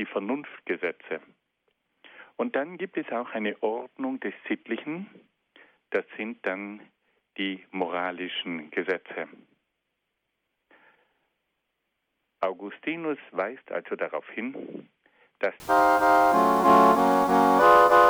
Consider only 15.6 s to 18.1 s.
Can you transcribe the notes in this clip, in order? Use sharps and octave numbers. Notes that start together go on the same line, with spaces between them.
D#4 G4 C5 F5
D#4 G4 C5 F5
F#3 A3 C#4 F4
F#3 A3 C#4 F4
F#3 A#3 C#4
F#3 A#3 C#4
F4 G#4 B4 D5
F4 G#4 B4 D5